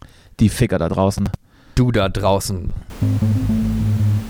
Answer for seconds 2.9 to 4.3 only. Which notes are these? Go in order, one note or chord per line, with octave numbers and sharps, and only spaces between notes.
G#2 C4
G#2 A3
C4
G#1
A3
G#1
G#2
G#2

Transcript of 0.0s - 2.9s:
Die Ficker da draußen. Du da draußen.